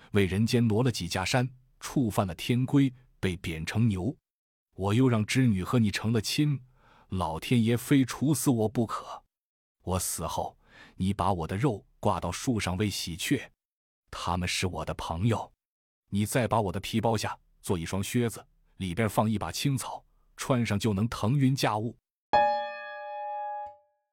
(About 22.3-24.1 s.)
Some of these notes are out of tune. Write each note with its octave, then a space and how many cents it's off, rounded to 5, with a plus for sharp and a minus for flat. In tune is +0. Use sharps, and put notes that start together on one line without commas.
D5 +15 G#5 +0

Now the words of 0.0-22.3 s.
为人间挪了几架山，触犯了天规，被贬成牛。我又让织女和你成了亲，老天爷非处死我不可。我死后。”你把我的肉挂到树上喂喜鹊，他们是我的朋友。你再把我的皮剥下，做一双靴子，里边放一把青草，穿上就能腾云驾雾。